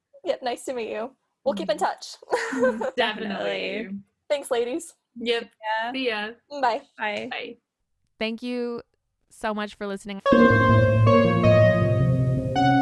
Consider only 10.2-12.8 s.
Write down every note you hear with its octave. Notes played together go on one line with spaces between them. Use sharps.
C#5
A#3 C5
A2
A2
A2
A#3 C#5
F3
A2 D#5
F3
C3
C3
C3
C3
C#4 F#5